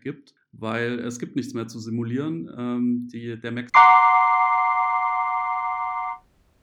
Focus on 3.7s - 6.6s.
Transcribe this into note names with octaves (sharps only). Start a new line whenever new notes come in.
F#5 A#5 C6 D6 C7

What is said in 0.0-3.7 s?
gibt, weil es gibt nichts mehr zu simulieren. Ähm, die, der Mac